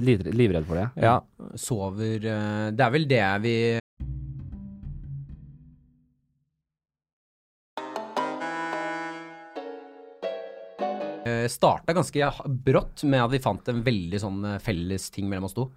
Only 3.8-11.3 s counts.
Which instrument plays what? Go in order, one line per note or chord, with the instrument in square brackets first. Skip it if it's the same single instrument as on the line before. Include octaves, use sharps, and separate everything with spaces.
[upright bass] B1 C#3
F#2
G3
E1 D3
C#3
D#3 B3
[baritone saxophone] C3 [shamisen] D#4
[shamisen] A3
[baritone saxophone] D#3 [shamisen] C4 D#4 B5
[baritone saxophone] E3
[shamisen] D#3
[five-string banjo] C#4 A4 A#4 C#5 F#5
A#4 C5 C#5 E5 G5
G#3 C4 F#4 D5 F#5
D#3 G#4 B4 D5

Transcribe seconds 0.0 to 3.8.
Li, li, livredd for det? Ja. Sover eh, Det er vel det vi